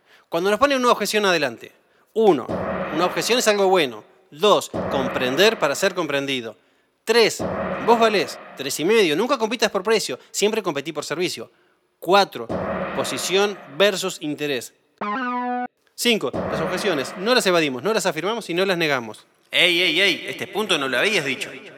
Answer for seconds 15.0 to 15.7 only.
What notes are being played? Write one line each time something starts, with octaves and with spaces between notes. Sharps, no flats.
G#3
C4
B3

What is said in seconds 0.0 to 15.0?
Cuando nos ponen una objeción adelante, uno, una objeción es algo bueno. Dos, comprender para ser comprendido. Tres, vos valés. Tres y medio, nunca compitas por precio, siempre competí por servicio. Cuatro, posición versus interés.